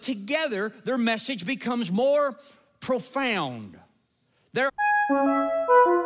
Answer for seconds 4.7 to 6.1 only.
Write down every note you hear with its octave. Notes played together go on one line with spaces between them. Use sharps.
G#5
C#4
E5
B4
F4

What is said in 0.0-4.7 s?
together their message becomes more profound. There